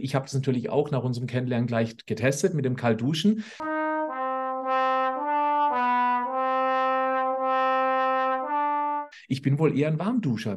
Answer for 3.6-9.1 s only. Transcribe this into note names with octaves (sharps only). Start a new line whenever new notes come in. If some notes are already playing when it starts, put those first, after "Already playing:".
Already playing: D#4
C4
C4
D4
B3
C4
C4
D4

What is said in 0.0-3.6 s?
Ich habe das natürlich auch nach unserem Kennenlernen gleich getestet mit dem Kaltduschen.